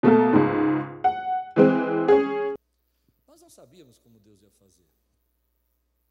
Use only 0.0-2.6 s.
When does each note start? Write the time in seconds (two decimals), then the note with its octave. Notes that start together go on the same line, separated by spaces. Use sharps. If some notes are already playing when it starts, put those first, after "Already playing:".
0.03 B2 A3 A#3 A4
0.33 C#2 G#2
1.04 F#5
1.56 E3 G#3 C4
2.08 C#4 G#4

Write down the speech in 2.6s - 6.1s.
Nós não sabíamos como Deus ia fazer.